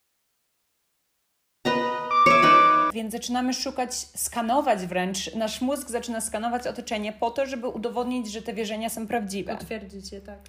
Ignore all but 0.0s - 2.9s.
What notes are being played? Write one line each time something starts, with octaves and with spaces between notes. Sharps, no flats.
B4 D#5 A#5
D6
C#5 E5
D#4 B4 B5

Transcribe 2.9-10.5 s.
Więc zaczynamy szukać, skanować wręcz. Nasz mózg zaczyna skanować otoczenie po to, żeby udowodnić, że te wierzenia są prawdziwe. Potwierdzić je, tak.